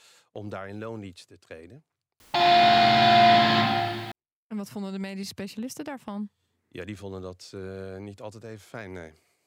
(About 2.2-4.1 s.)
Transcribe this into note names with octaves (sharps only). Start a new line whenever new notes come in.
A2 F4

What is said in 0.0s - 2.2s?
om daar in loondienst te treden.